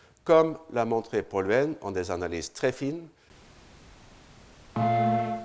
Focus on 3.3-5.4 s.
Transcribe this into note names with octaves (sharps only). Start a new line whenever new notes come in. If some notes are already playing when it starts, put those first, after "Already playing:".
A#2 A3 F5